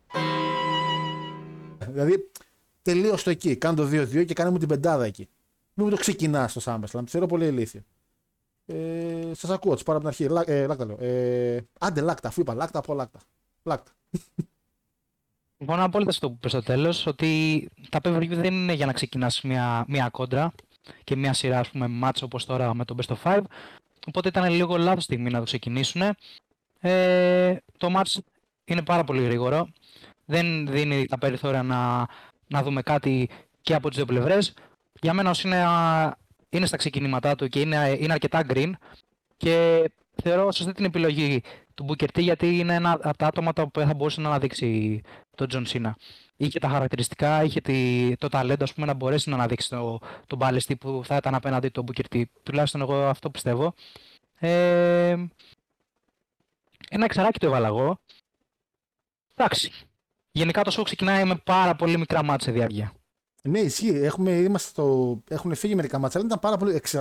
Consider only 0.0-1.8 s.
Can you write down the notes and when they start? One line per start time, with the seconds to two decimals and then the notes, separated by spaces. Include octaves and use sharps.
0.14 D#2 F#3 C5 B5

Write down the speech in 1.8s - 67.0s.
Δηλαδή, τελείωσ' το εκεί. Κάνε το 2-2 και κάνε μου την πεντάδα εκεί. Μην μου το ξεκινάς στο SummerSlam. Θεωρώ πολύ ηλίθιο. Ε, Σας ακούω, τους πάρω από την αρχή. Λα, ε, λάκτα λέω. Ε, άντε, λάκτα, αφού είπα λάκτα, από λάκτα. Λάκτα. Συμφωνώ απόλυτα στο που είπες στο τέλος, ότι τα pay per view δεν είναι για να ξεκινάς μια, μια κόντρα και μια σειρά, ας πούμε, μάτς όπως τώρα με το Best of 5. Οπότε ήταν λίγο λάθος στιγμή να το ξεκινήσουν. Ε, το match είναι πάρα πολύ γρήγορο. Δεν δίνει τα περιθώρια να, να δούμε κάτι και από τις δύο πλευρές. Για μένα ως είναι, είναι στα ξεκινήματά του και είναι, είναι αρκετά green και θεωρώ σωστή την επιλογή του Booker T γιατί είναι ένα από τα άτομα τα οποία θα μπορούσε να αναδείξει τον John Cena. Είχε τα χαρακτηριστικά, είχε τη, το ταλέντο ας πούμε, να μπορέσει να αναδείξει το, τον ballistic που θα ήταν απέναντι του Booker T. Τουλάχιστον εγώ αυτό πιστεύω. Ε, ένα εξαράκι το έβαλα εγώ. Εντάξει. Γενικά το show ξεκινάει με πάρα πολύ μικρά μάτια σε διάρκεια. Ναι, ισχύει. Έχουμε, είμαστε στο, έχουν φύγει μερικά μάτσα, αλλά ήταν πάρα πολύ.